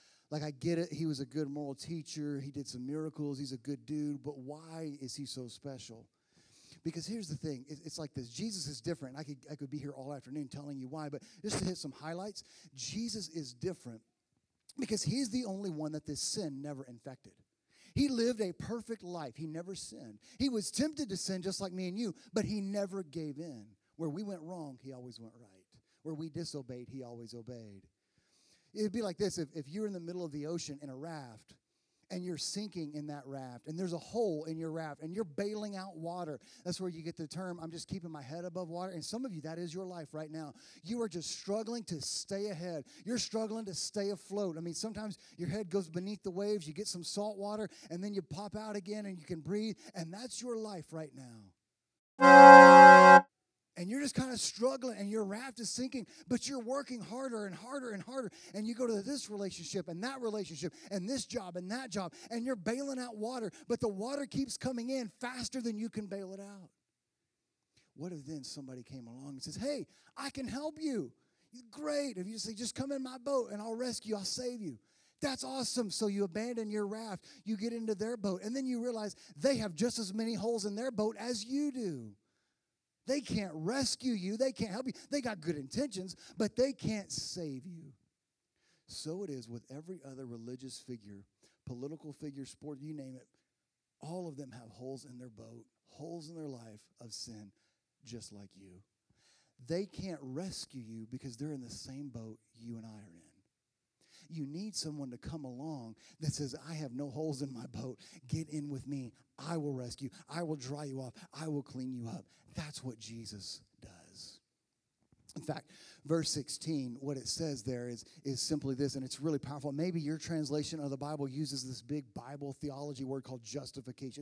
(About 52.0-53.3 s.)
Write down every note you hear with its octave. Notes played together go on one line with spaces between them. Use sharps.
F#3 C#4 C5